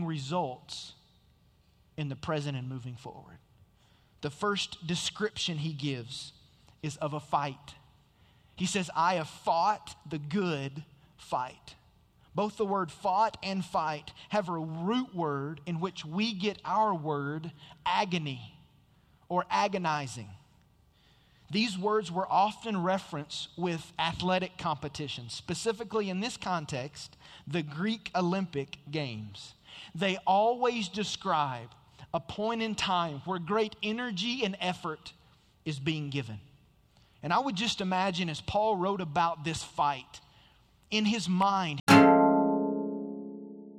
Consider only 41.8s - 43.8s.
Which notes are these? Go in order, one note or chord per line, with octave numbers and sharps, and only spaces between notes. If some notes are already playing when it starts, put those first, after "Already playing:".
F3 G#3 A3 C#4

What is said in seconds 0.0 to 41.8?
results in the present and moving forward. The first description he gives is of a fight. He says, I have fought the good fight. Both the word fought and fight have a root word in which we get our word agony or agonizing. These words were often referenced with athletic competitions, specifically in this context, the Greek Olympic Games. They always describe a point in time where great energy and effort is being given. And I would just imagine as Paul wrote about this fight, in his mind,